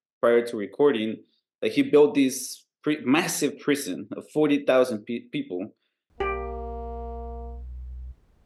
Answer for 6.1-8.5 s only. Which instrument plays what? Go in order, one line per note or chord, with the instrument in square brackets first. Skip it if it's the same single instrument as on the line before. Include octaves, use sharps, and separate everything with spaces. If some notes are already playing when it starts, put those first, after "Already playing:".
[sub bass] B1 [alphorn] A#3 [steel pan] G4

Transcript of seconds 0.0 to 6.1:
prior to recording that he built this pre- massive prison of 40,000 pe- people